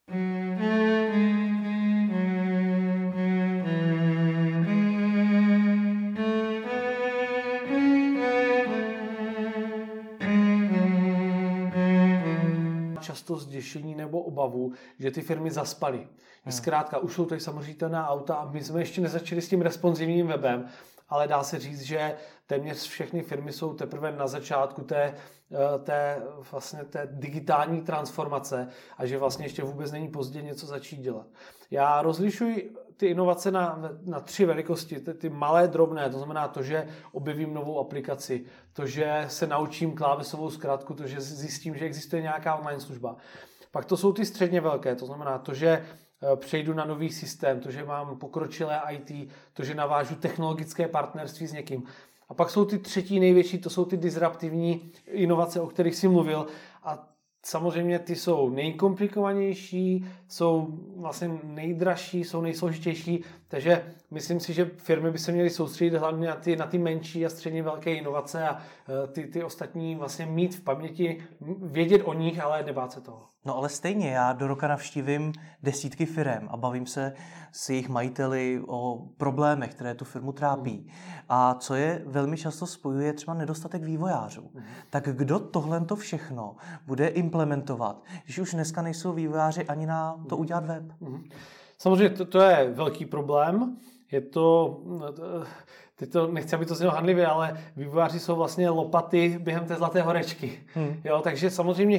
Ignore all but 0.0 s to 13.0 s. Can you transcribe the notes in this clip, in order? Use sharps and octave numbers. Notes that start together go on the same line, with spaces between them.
F#3
A3
G#3
G#3
F#3
F#3
E3
G#3
A3
B3
C#4
B3
A3
G#3
F#3
F#3
E3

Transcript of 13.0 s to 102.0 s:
často zděšení nebo obavu, že ty firmy zaspaly. Hmm. Zkrátka, už jsou tady samozřejmě auta a my jsme ještě nezačali s tím responsivním webem ale dá se říct, že téměř všechny firmy jsou teprve na začátku té, eh, té, vlastně té digitální transformace a že vlastně ještě vůbec není pozdě něco začít dělat. Já rozlišuji ty inovace na, na tři velikosti. Ty, ty malé, drobné, to znamená to, že objevím novou aplikaci, to, že se naučím klávesovou zkrátku, to, že zjistím, že existuje nějaká online služba. Pak to jsou ty středně velké, to znamená to, že přejdu na nový systém, to, že mám pokročilé IT, to, že navážu technologické partnerství s někým. A pak jsou ty třetí největší, to jsou ty disruptivní inovace, o kterých si mluvil. A Samozřejmě ty jsou nejkomplikovanější, jsou vlastně nejdražší, jsou nejsložitější, takže myslím si, že firmy by se měly soustředit hlavně na ty, na ty menší a středně velké inovace a e, ty, ty ostatní vlastně mít v paměti, vědět o nich, ale nebát se toho. No ale stejně, já do roka navštívím desítky firm a bavím se s jejich majiteli o problémech, které tu firmu trápí. Mm. A co je velmi často spojuje třeba nedostatek vývojářů. Mm. Tak kdo tohle to všechno bude implementovat, když už dneska nejsou vývojáři ani na to udělat web? Samozřejmě to, to je velký problém. Je to, teď to nechci, aby to znělo handlivě, ale vývojáři jsou vlastně lopaty během té zlaté horečky. Hmm. Jo, takže samozřejmě